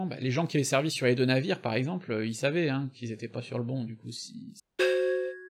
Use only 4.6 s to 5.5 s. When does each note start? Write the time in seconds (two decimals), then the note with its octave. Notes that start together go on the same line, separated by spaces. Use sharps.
4.79 F#4 C5 G#6